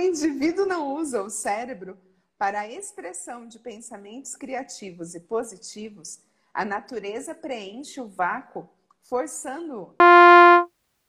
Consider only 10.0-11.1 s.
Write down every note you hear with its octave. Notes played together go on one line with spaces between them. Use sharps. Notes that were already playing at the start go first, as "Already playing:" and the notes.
Already playing: F4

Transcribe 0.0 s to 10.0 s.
indivíduo não usa o cérebro para a expressão de pensamentos criativos e positivos, a natureza preenche o vácuo, forçando-o